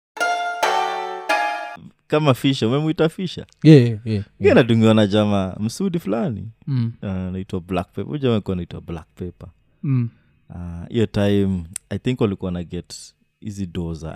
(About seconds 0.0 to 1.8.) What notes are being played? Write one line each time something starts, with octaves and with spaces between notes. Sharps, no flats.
A4 F5
F#3 F#4 G4 A4
D5 D#5 F5 G#5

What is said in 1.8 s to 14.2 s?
kama fisha umemwita fisha? Yeah, yeah, yeah. natungiwa na jama msudi fulani. Mm, uh, black paper Huyu jamaa alikuwa black paper mm, uh, time i think walikuwa na get hizi doza.